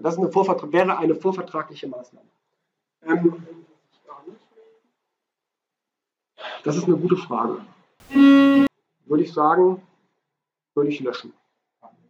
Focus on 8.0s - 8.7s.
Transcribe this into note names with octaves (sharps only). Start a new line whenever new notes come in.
C#4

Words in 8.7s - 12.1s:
Würde ich sagen, würde ich löschen.